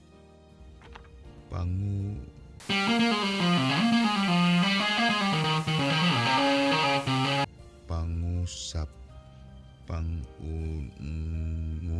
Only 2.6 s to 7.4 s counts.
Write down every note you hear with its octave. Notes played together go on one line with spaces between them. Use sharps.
G3
A#3
A#3
G#3
G3
F3
C3
C#3
A#3
A#3
G#3
G3
F3
G3
G#3
A#3
G#3
G3
D#3
D#3
D#3
C#3
D#3
F3
A#2
C3
C#3
D#3
C#3
C3
C#3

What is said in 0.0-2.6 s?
Pangu...